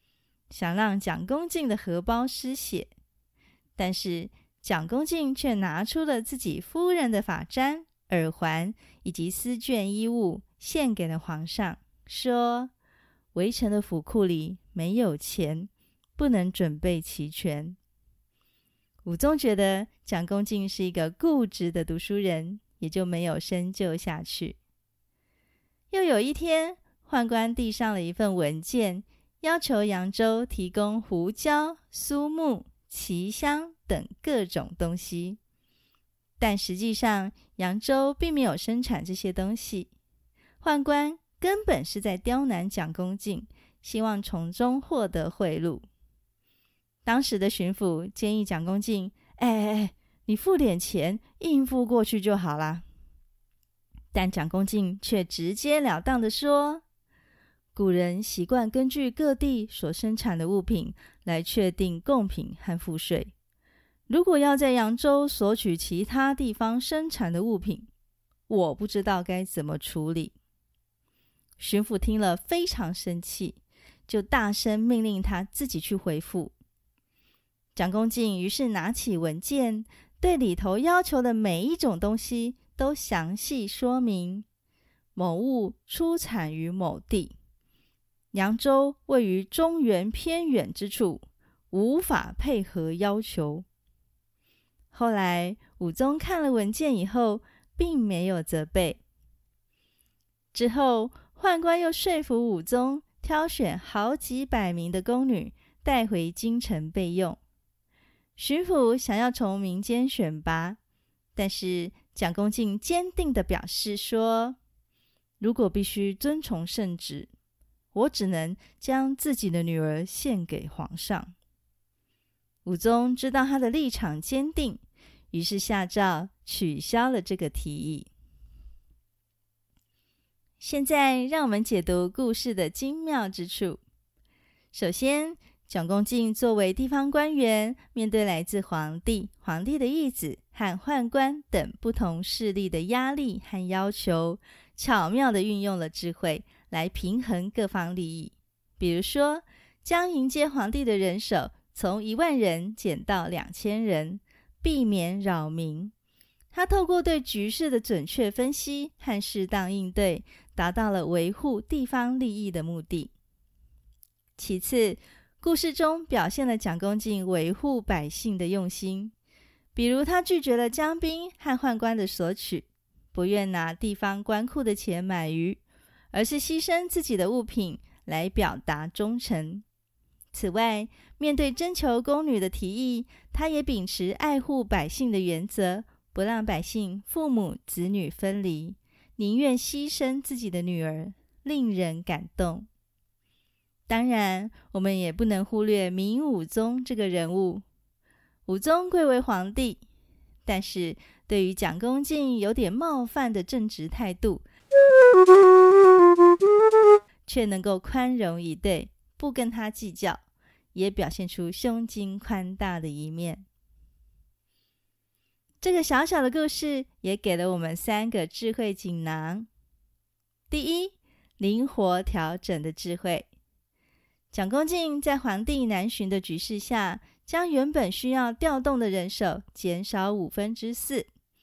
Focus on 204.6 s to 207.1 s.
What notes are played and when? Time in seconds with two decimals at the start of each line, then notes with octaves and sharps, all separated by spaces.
204.73 C#5
204.90 C5
205.02 B4
205.14 F#4
205.27 F#4
205.35 G4
205.43 F#4
205.72 G4
205.85 F#4
205.99 F4
206.17 F4
206.41 G4
206.47 G#4
206.60 A4
206.72 A4
206.83 G#4